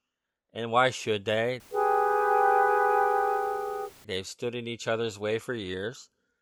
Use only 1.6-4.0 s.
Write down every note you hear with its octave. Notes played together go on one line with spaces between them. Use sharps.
G4 G#4 B4 G5